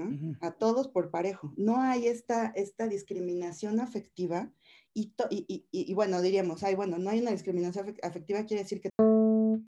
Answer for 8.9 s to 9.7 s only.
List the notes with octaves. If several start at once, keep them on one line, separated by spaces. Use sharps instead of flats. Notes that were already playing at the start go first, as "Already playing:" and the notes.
A3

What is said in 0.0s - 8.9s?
a todos por parejo. No hay esta, esta discriminación afectiva y, y, y, bueno, diríamos, ay, bueno, no hay una discriminación afectiva, quiere decir que